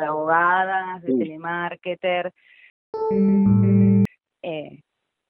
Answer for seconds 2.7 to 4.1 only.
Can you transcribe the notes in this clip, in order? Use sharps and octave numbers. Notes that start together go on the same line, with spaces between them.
A4
G3
G3
A2
G3
G3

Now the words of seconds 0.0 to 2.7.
de abogadas, de telemarketer.